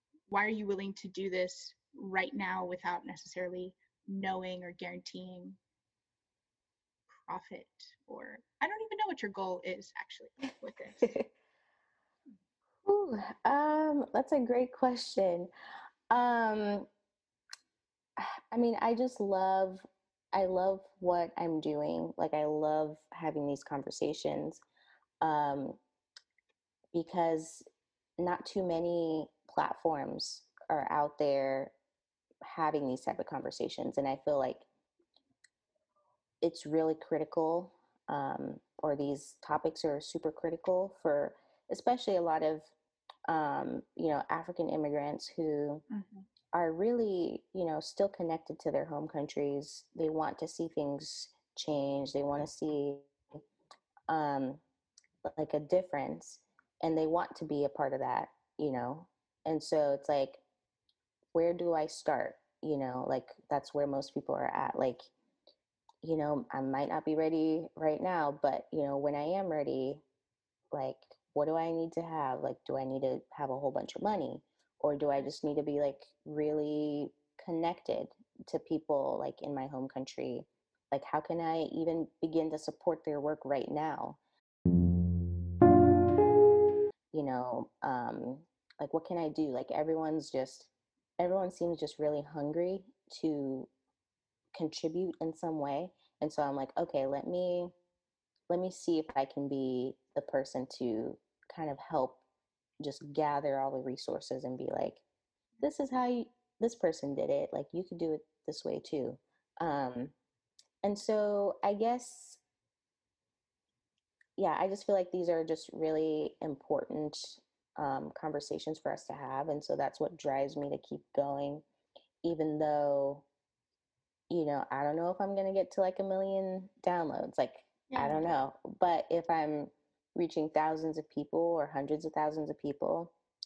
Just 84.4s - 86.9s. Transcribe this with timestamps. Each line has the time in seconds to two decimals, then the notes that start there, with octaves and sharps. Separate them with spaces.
84.66 F2
85.61 F#2 A#2 D4 F4
86.18 G#4